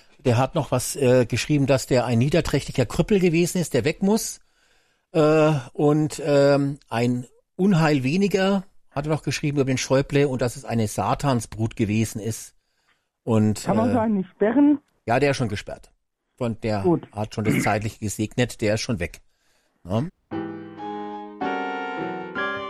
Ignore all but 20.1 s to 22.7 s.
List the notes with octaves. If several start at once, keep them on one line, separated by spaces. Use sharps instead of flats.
G#2 E3 G4
G#3 D#4 G#5
G3 C4 C#4 F#4 A4 A#4 F#5
E3 F#3
C#2 G4 D5 C6 F6 G#6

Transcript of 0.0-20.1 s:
Der hat noch was äh, geschrieben, dass der ein niederträchtiger Krüppel gewesen ist, der weg muss. Äh, und ähm, ein Unheil weniger hat er noch geschrieben über den Schäuble und dass es eine Satansbrut gewesen ist. Und Kann man äh, so einen nicht sperren? ja, der ist schon gesperrt. Und der Gut. hat schon das zeitlich gesegnet, der ist schon weg. Ja?